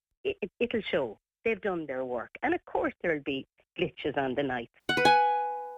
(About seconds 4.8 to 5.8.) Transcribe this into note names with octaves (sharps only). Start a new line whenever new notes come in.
F#5
B4
G#5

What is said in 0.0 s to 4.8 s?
it, it'll show they've done their work, and of course there'll be glitches on the night.